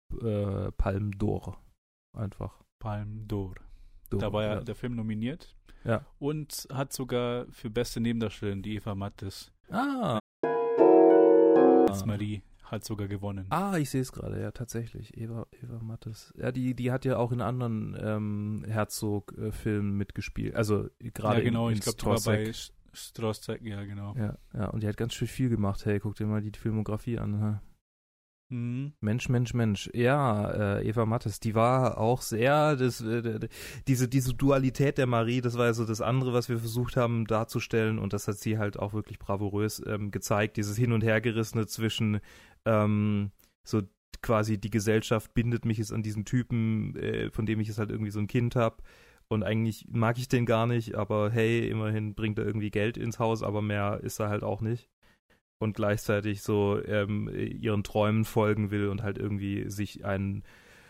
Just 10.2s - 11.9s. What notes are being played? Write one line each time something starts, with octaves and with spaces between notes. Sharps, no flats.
A#4 B4 F5 G#5
F#3 E4 A4 A#4
F#5
F#3 C4 G#5 D6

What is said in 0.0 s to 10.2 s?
Äh, Palm d'Or. Einfach. Palme d'Or. Da war ja ja. der Film nominiert Ja. und hat sogar für beste Nebendarstellerin die Eva Mattes Ah.